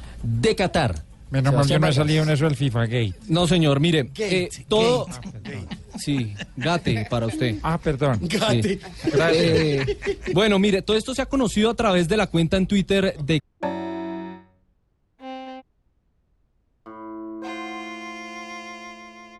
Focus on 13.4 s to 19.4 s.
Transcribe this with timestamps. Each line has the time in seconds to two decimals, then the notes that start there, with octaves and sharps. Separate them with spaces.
13.63 F#2 E4 C#5 D5 A5
15.21 C4
16.86 A2
17.42 F4 C5 F#5 C6